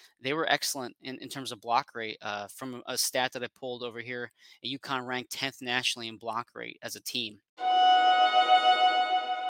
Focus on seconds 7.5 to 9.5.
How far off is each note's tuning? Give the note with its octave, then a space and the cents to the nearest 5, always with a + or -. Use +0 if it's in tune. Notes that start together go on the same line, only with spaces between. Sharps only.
D#5 +30 F#5 -10